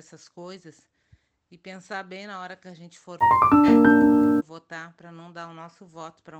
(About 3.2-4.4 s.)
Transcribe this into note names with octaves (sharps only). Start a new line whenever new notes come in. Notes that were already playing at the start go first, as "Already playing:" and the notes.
A#5
C6
D6
D4 E6
A#3
D4 G6
D4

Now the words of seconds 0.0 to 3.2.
essas coisas e pensar bem na hora que a gente for